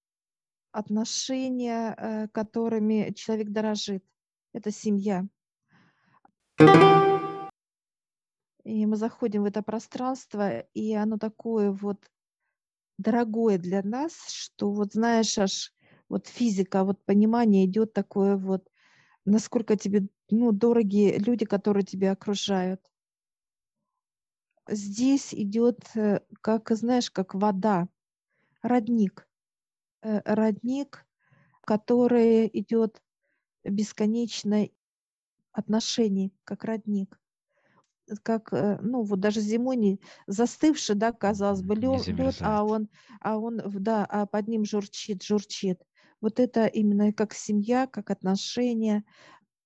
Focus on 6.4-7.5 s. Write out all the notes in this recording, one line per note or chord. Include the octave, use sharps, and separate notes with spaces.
D#3
G4
E3
G4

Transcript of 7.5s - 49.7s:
И мы заходим в это пространство, и оно такое вот дорогое для нас, что вот знаешь, аж вот физика, вот понимание идет такое вот насколько тебе ну, дороги люди, которые тебя окружают. Здесь идет, э, как, знаешь, как вода, родник. Э, родник, который идет бесконечное отношений, как родник как, э, ну, вот даже зимой не застывший, да, казалось бы, лед, лед а он, а он, да, а под ним журчит, журчит. Вот это именно как семья, как отношения,